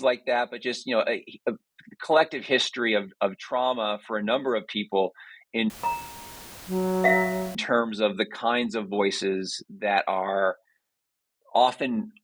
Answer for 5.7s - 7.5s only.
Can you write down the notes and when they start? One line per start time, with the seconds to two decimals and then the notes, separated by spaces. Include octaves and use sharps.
5.83 A#5
6.67 F#3
7.04 E5 F5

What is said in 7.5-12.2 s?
terms of the kinds of voices that are often